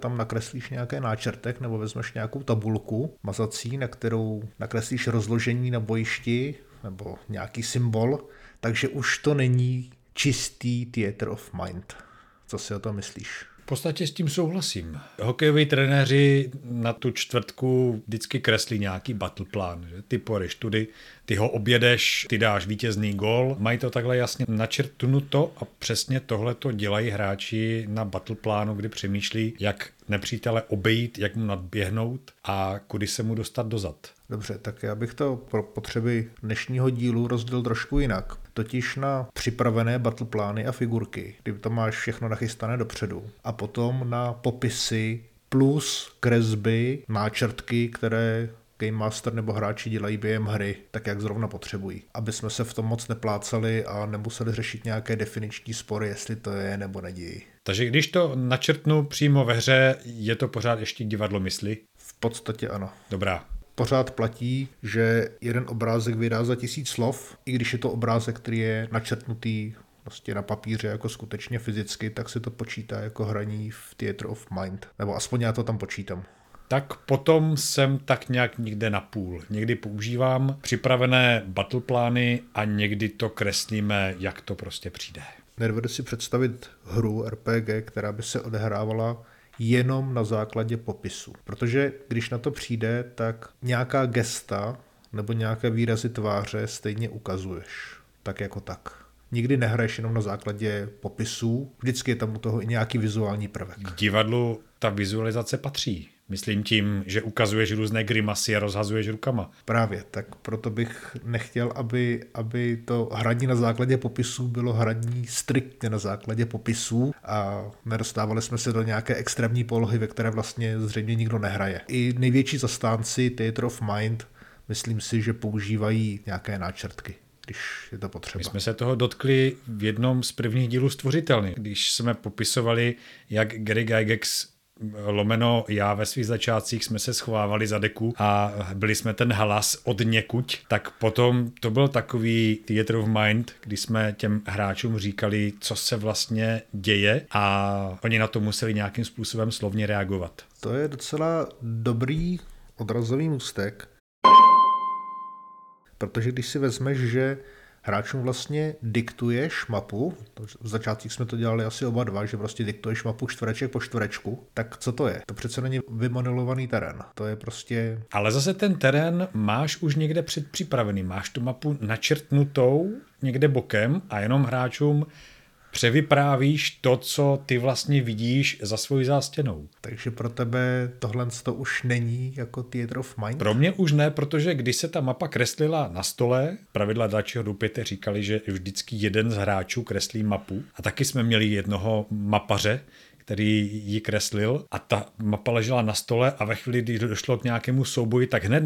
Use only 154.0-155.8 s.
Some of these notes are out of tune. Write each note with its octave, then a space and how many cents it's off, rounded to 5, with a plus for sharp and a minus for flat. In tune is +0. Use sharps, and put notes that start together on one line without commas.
C6 +0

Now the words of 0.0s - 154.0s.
tam nakreslíš nějaké náčrtek nebo vezmeš nějakou tabulku mazací, na kterou nakreslíš rozložení na bojišti nebo nějaký symbol, takže už to není čistý theater of mind. Co si o to myslíš? V podstatě s tím souhlasím. Hokejoví trenéři na tu čtvrtku vždycky kreslí nějaký battle plán. Že? Ty poreš tudy, ty ho objedeš, ty dáš vítězný gol. Mají to takhle jasně načrtnuto a přesně tohle to dělají hráči na battle plánu, kdy přemýšlí, jak nepřítele obejít, jak mu nadběhnout a kudy se mu dostat dozad. Dobře, tak já bych to pro potřeby dnešního dílu rozdělil trošku jinak. Totiž na připravené battle plány a figurky, kdy to máš všechno nachystané dopředu. A potom na popisy plus kresby, náčrtky, které Game Master nebo hráči dělají během hry, tak jak zrovna potřebují. Aby jsme se v tom moc neplácali a nemuseli řešit nějaké definiční spory, jestli to je nebo nedějí. Takže když to načrtnu přímo ve hře, je to pořád ještě divadlo mysli? V podstatě ano. Dobrá, pořád platí, že jeden obrázek vydá za tisíc slov, i když je to obrázek, který je načrtnutý prostě na papíře jako skutečně fyzicky, tak se to počítá jako hraní v Theater of Mind. Nebo aspoň já to tam počítám. Tak potom jsem tak nějak někde na půl. Někdy používám připravené battleplány a někdy to kreslíme, jak to prostě přijde. Nedovedu si představit hru RPG, která by se odehrávala jenom na základě popisu. Protože když na to přijde, tak nějaká gesta nebo nějaké výrazy tváře stejně ukazuješ. Tak jako tak. Nikdy nehraješ jenom na základě popisů, vždycky je tam u toho i nějaký vizuální prvek. K divadlu ta vizualizace patří. Myslím tím, že ukazuješ různé grimasy a rozhazuješ rukama. Právě, tak proto bych nechtěl, aby, aby to hraní na základě popisů bylo hraní striktně na základě popisů a nedostávali jsme se do nějaké extrémní polohy, ve které vlastně zřejmě nikdo nehraje. I největší zastánci Theater of Mind myslím si, že používají nějaké náčrtky když je to potřeba. My jsme se toho dotkli v jednom z prvních dílů Stvořitelny, když jsme popisovali, jak Gary Gygax lomeno já ve svých začátcích jsme se schovávali za deku a byli jsme ten hlas od někuť, tak potom to byl takový theater of mind, kdy jsme těm hráčům říkali, co se vlastně děje a oni na to museli nějakým způsobem slovně reagovat. To je docela dobrý odrazový můstek,